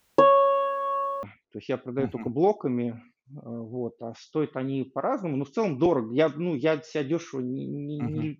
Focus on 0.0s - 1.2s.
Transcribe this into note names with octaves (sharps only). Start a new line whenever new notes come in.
C#5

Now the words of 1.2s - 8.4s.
Mm. То есть я продаю mm-hmm. только блоками, вот, а стоят они по-разному, но в целом дорого. Я, ну, я себя дешево не, не, mm-hmm.